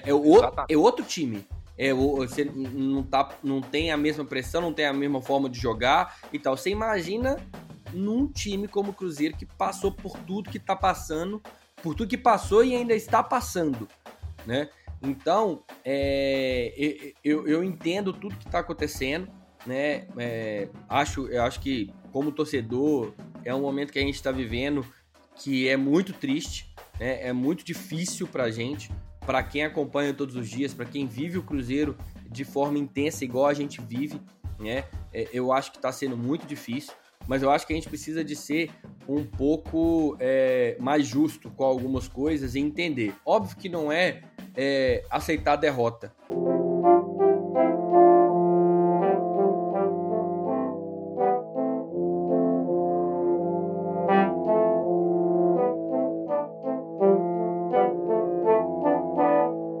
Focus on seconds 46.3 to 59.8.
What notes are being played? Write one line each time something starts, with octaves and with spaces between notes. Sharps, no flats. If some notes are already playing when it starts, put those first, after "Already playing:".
Already playing: E2 C3 F3
C4 E4
G2 F3 D4 F4
E4 G4
A2 F3 C4 E4
D4 F4
A2 F3
A2 F3 G3 B3
G3
G2 F3 G3
A3
G2 E3 A3 C4
A2 E3 G3 B3
A3 C4
F2 D3 F3
A3 C4
F2 D3 F3
G2 D3 F3
F2 E3 G3
A3
A2 F3
A2 E3 G3 B3
A3 C4
A2 E3 B3 D4
A3 C4
A2 F3 G3
A3
E2 D3 F3 G3 B3
A3
F2 E3 A3
B3 D4
A2 E3 B3 D4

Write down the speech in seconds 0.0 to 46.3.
É, o, é outro time é, você não, tá, não tem a mesma pressão, não tem a mesma forma de jogar e tal. Você imagina num time como o Cruzeiro que passou por tudo que está passando, por tudo que passou e ainda está passando, né? Então, é, eu, eu entendo tudo que está acontecendo, né? É, acho, eu acho que como torcedor é um momento que a gente está vivendo que é muito triste, né? É muito difícil para a gente para quem acompanha todos os dias, para quem vive o Cruzeiro de forma intensa, igual a gente vive, né? É, eu acho que está sendo muito difícil, mas eu acho que a gente precisa de ser um pouco é, mais justo com algumas coisas e entender. Óbvio que não é, é aceitar a derrota,